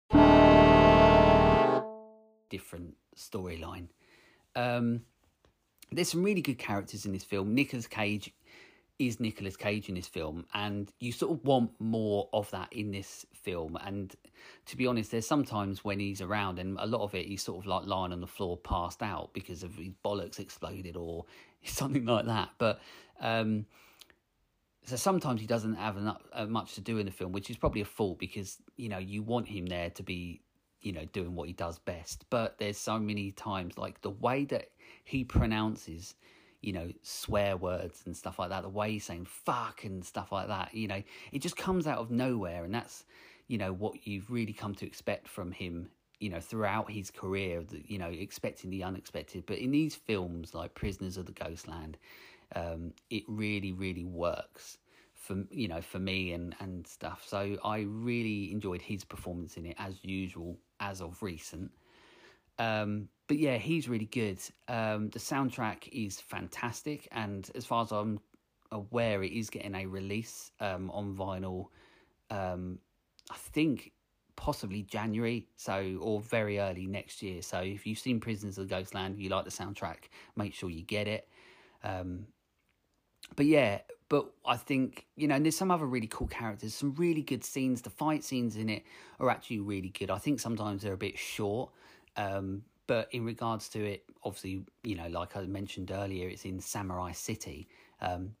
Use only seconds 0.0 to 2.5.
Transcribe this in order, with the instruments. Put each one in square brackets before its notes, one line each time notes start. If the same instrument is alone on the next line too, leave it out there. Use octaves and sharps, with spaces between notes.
[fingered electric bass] D#1 D4 [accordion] C3 D#3 G#3 [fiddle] A3